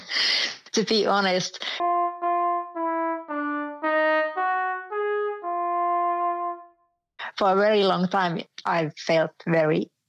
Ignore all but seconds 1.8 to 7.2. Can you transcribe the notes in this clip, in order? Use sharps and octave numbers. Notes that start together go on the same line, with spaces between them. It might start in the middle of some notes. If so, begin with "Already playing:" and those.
Already playing: F4
F4
E4
D4
D#4
F#4
G#4
F4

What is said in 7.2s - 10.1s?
for a very long time i felt very